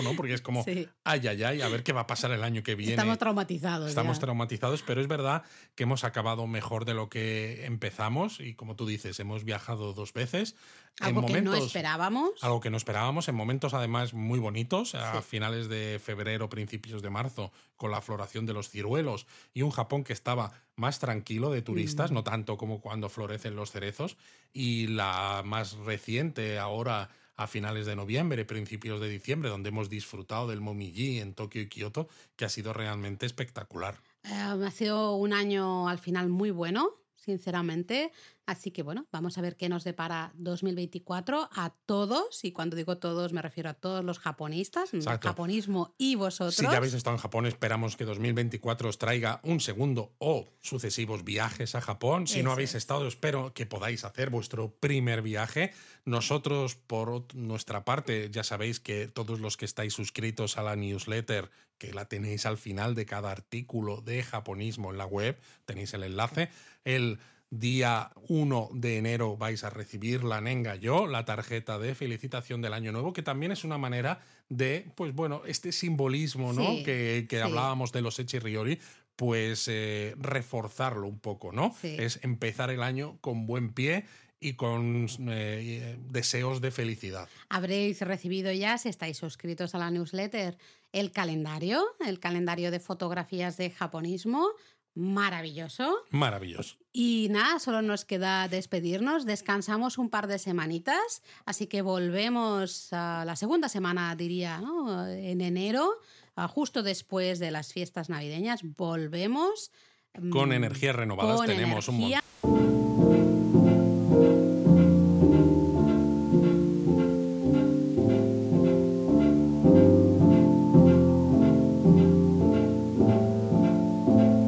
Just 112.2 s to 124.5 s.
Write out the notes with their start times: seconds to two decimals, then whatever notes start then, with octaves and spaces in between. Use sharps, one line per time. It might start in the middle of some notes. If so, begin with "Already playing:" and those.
112.43 C2 A#2 A3 D4 A4
112.98 A#2 F3 A3 D#4 A#4
113.53 A2 F3 C4
114.08 F3 C4 D#4 A#4
114.64 F2 D3 F3 A#3 F4
115.20 D#2 D#3 G3 D4 F4
115.75 D3 A3 D4 F4
116.31 D3 F3 A#3 F4
116.86 F3 C4 F4 A4
117.41 D3 G3 C4 G4
117.97 A2 G3 C4 F4
118.52 F3 C4 G4 C5
119.08 D2 D3 A3
119.63 G2 F3 C4 D#4 G4
120.19 C3 F3 A3 D4
120.74 F2 C3 F3 C4
121.29 C3 D#3 A3
121.84 F2 D3 G3 C4
122.39 A#2 A3 D4 A4
122.96 A2 G3 A#3
123.51 F3 A3 D4
124.07 A2 A3 C4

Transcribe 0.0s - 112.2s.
¿no? Porque es como, Sí. ay, ay, ay, a ver qué va a pasar el año que viene. Estamos traumatizados. Estamos ya. traumatizados, pero es verdad que hemos acabado mejor de lo que empezamos y como tú dices, hemos viajado dos veces. Algo en que no momentos, esperábamos. algo que no esperábamos, en momentos además muy bonitos, a Sí. finales de febrero, principios de marzo, con la floración de los ciruelos y un Japón que estaba más tranquilo de turistas, Mm. no tanto como cuando florecen los cerezos, y la más reciente ahora a finales de noviembre, principios de diciembre, donde hemos disfrutado del Momiji en Tokio y Kioto, que ha sido realmente espectacular. Eh, ha sido un año al final muy bueno, sinceramente. Así que bueno, vamos a ver qué nos depara 2024 a todos. Y cuando digo todos, me refiero a todos los japonistas, el japonismo y vosotros. Si ya habéis estado en Japón, esperamos que 2024 os traiga un segundo o sucesivos viajes a Japón. Si no habéis es. estado, espero que podáis hacer vuestro primer viaje. Nosotros, por nuestra parte, ya sabéis que todos los que estáis suscritos a la newsletter, que la tenéis al final de cada artículo de japonismo en la web, tenéis el enlace. El día 1 de enero vais a recibir la Nenga Yo, la tarjeta de felicitación del año nuevo, que también es una manera de, pues bueno, este simbolismo, ¿no? Sí, que que sí. hablábamos de los Echiriori, pues eh, reforzarlo un poco, ¿no? Sí. Es empezar el año con buen pie y con eh, deseos de felicidad. Habréis recibido ya, si estáis suscritos a la newsletter, el calendario, el calendario de fotografías de japonismo. Maravilloso. Maravilloso. Y nada, solo nos queda despedirnos. Descansamos un par de semanitas, así que volvemos a la segunda semana, diría, ¿no? en enero, ah, justo después de las fiestas navideñas. Volvemos. Con mm, energías renovadas con tenemos un energía.